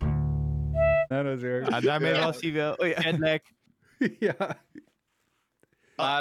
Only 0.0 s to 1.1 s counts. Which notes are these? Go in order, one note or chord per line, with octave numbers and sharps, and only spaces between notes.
A1 D2
E5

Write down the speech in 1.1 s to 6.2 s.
hè, natuurlijk. Ja, daarmee was hij wel. Oh, ja. Ja. Maar,